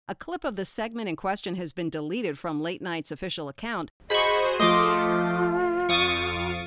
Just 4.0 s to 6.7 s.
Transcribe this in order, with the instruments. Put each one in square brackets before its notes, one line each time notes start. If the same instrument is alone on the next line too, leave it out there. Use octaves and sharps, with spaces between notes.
[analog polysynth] F#4 G#4 C5 [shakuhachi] D#5 [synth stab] B5 C#6
[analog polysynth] F3 A3 [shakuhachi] F4 [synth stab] D#5 C6 D6
[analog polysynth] F2 F5 D7 [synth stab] C#6 D#6 A6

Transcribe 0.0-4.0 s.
A clip of the segment in question has been deleted from Late Night's official account,